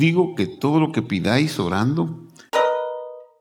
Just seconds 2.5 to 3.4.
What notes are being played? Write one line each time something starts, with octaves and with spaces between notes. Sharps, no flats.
A#4 B4 D#5